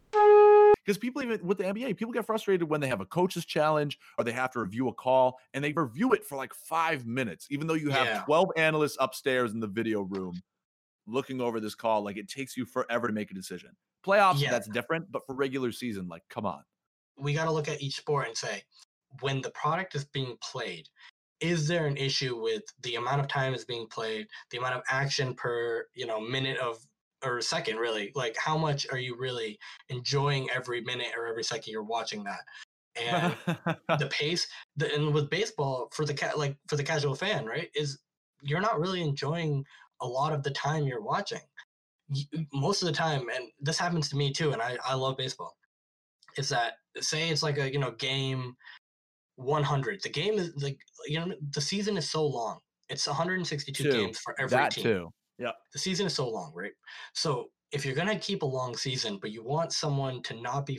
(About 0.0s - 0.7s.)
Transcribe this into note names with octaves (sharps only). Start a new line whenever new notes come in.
G#4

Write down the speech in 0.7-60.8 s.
Because people even with the NBA, people get frustrated when they have a coach's challenge or they have to review a call and they review it for like five minutes, even though you have Yeah. 12 analysts upstairs in the video room looking over this call. Like it takes you forever to make a decision. Playoffs, Yeah. that's different, but for regular season, like come on. We got to look at each sport and say, when the product is being played, is there an issue with the amount of time is being played, the amount of action per you know minute of or second really? Like how much are you really enjoying every minute or every second you're watching that? And the pace the, and with baseball for the cat like for the casual fan right is you're not really enjoying a lot of the time you're watching. Most of the time and this happens to me too and i i love baseball is that say it's like a you know game 100 the game is like you know the season is so long it's 162 Two. games for every that team too. the season is so long, right? So if you're gonna keep a long season, but you want someone to not be